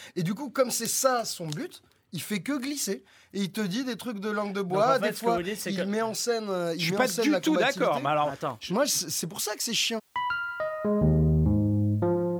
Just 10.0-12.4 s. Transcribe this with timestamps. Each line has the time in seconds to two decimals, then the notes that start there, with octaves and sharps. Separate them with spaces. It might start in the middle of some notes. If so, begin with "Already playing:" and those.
10.16 B5
10.30 F6
10.60 D#5
10.85 G#3
11.01 D#2
11.46 G#2
12.02 F3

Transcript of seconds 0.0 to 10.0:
Et du coup, comme c'est ça son but. Il fait que glisser et il te dit des trucs de langue de bois. en fait, des ce que fois, vous dites, il que- met en scène. euh, il Je suis met pas en scène du la tout d'accord. Mais alors, Attends. Moi, c'est pour ça que c'est chiant.